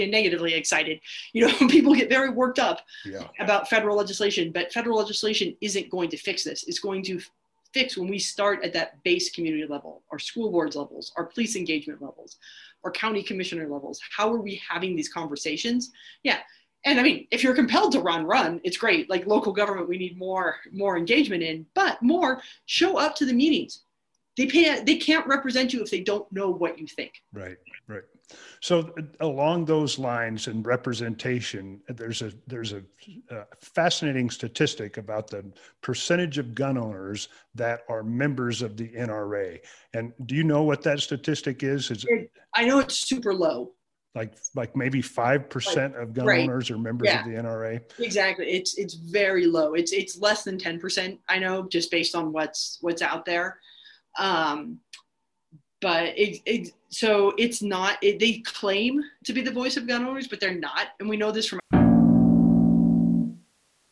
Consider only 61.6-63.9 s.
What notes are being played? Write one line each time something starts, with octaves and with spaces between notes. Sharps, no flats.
F3 A#3 C#4 D4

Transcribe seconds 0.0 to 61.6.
and negatively excited. You know people get very worked up yeah. about federal legislation but federal legislation isn't going to fix this. It's going to fix when we start at that base community level, our school boards levels, our police engagement levels, our county commissioner levels. How are we having these conversations? Yeah. And I mean, if you're compelled to run, run, it's great. Like local government, we need more, more engagement in, but more show up to the meetings. they pay they can't represent you if they don't know what you think right right so along those lines and representation there's a there's a, a, fascinating statistic about the percentage of gun owners that are members of the nra and do you know what that statistic is, is it, i know it's super low like like maybe five percent of gun right. owners are members yeah. of the NRA. Exactly, it's it's very low. It's it's less than ten percent. I know just based on what's what's out there. Um, but it, it so it's not. It, they claim to be the voice of gun owners, but they're not, and we know this from